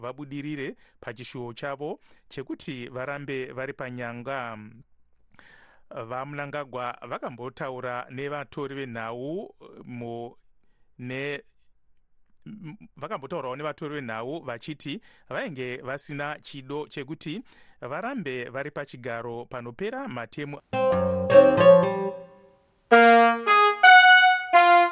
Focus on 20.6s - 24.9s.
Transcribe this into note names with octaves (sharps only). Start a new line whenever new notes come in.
C4
F#2
D#2 C4 C#5
F3 C#5
G3
A#3
G#4
F#5
F4